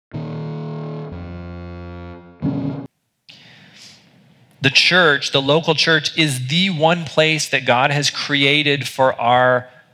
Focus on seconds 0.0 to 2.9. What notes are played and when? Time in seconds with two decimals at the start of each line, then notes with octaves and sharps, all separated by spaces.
0.14 A#2 D#3
1.12 F2
2.42 G1 B2 D3 D#3 C#4